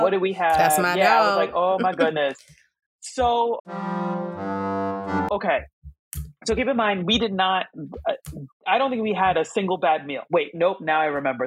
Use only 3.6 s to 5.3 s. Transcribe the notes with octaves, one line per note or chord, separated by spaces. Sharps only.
F3 G3
G2
F#2 G3 D4